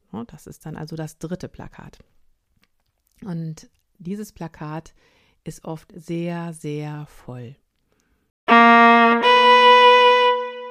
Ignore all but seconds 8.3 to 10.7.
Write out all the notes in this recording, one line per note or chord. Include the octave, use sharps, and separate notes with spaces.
A#3
B4